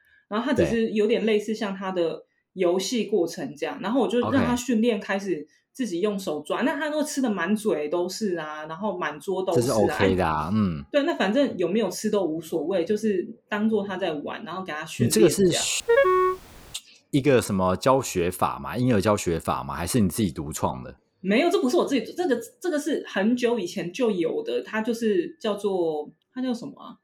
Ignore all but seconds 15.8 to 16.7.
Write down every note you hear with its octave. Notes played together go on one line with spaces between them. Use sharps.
A#4
C#5
F#4